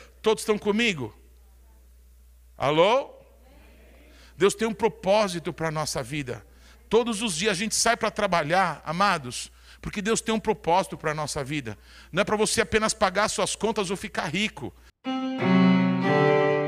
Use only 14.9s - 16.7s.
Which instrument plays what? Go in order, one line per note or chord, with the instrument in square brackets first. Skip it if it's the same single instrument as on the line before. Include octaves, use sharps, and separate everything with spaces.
[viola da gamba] C4
C3 F#3
D3 G4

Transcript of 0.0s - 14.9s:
Todos estão comigo? Alô? Deus tem um propósito para a nossa vida. Todos os dias a gente sai para trabalhar, amados, porque Deus tem um propósito para a nossa vida. Não é para você apenas pagar suas contas ou ficar rico.